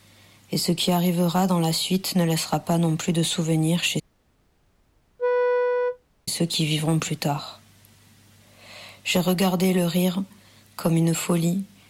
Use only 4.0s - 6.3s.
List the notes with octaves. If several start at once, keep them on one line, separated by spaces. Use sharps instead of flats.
B4